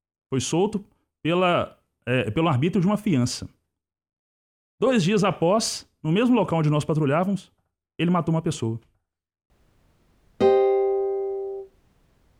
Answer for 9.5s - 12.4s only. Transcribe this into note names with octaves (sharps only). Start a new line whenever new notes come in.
G4 C5 D#5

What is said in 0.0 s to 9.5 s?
Foi solto pela, é, pelo arbítrio de uma fiança. Dois dias após, no mesmo local onde nós patrulhávamos, ele matou uma pessoa.